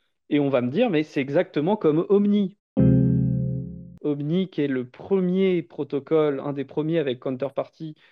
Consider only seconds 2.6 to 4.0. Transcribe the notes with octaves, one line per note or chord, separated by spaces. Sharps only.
D2 C3 F3 G#3 C4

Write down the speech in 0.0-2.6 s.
Et on va me dire, mais c'est exactement comme Omni.